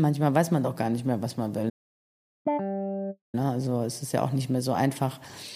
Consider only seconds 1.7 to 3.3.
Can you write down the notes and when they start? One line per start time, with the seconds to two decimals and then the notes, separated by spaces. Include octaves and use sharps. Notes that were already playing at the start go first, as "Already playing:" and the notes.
2.47 D4
2.59 G3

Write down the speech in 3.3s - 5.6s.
Ne? Also es ist ja auch nicht mehr so einfach.